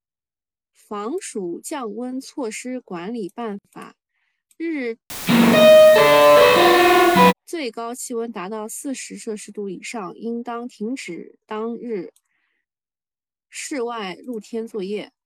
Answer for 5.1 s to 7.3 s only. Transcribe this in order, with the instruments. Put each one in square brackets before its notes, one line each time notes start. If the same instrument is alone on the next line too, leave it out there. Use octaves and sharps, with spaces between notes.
[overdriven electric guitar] A#2 E3
D#5
A4 D5
B4 C#5
F4 F#4
F#2 B4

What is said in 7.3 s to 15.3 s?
最高气温达到四十摄氏度以上，应当停止当日室外露天作业。